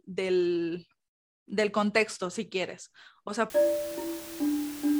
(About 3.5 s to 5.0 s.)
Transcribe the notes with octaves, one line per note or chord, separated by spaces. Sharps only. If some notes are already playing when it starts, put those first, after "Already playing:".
E4 D5
E4
D4
D4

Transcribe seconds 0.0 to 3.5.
del, del contexto, si quieres. O sea,